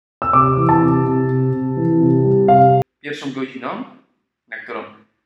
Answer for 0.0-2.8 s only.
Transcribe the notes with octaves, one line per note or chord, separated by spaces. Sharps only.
E6
C3 D6
E3
A5
C3
C3
C3
C3
E3
C3
G3
C3 F5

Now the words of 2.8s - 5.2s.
pierwszą godziną, na którą